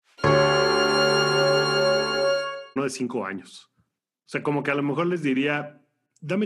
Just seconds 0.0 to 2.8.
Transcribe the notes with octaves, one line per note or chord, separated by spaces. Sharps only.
D2 G4 C#5 F6